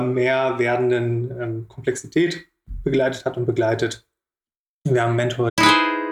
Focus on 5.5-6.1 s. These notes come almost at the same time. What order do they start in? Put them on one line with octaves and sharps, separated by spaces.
E4 D#4 B4 G#4 C5